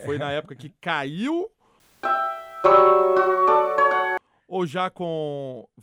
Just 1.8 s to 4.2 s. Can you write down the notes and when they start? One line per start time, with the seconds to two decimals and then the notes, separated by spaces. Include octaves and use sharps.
2.03 E5 G5
2.64 F#3 G3 C#6 E6
3.16 F#4
3.47 A4 D5
3.78 C#5
3.91 F#5